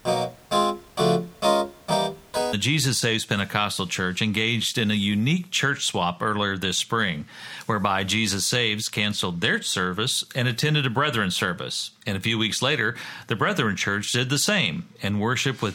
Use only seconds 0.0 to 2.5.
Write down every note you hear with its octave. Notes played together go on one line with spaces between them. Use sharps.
B2 F#3 A#3 D#4
G#3 C4 F4 G#4
C#3 F3 A3 D4 F#4
G#3 C#4 F4 A#4 D#5
E3 G3 A#3 D#4 G4
B3 D#4 G#4 B4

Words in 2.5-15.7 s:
the Jesus Saves Pentecostal Church engaged in a unique church swap earlier this spring, whereby Jesus Saves canceled their service and attended a Brethren service. And a few weeks later, the Brethren Church did the same and worshiped with